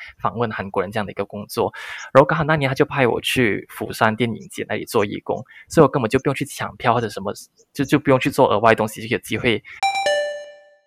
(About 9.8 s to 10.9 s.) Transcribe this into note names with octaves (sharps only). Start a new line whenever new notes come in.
G5
G5
D5